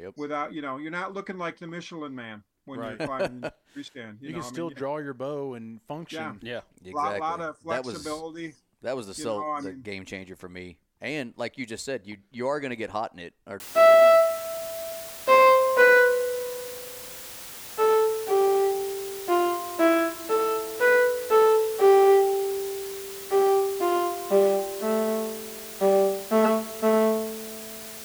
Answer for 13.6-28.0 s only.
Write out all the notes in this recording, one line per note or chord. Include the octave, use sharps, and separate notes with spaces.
E5
C5
B4
A4
G4
F4
E4
A4
B4
A4
G4
G4
F4
G3
A3
G3
A3
A3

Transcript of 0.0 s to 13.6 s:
Yep. without you know you're not looking like the michelin man when Right. you're climbing the tree stand you, you, can I still mean, draw your bow and function. Yeah. a Exactly. lot, lot of That was flexibility that was the, so, know, the mean- game changer for me. And like you just said, you you are going to get hot in it, or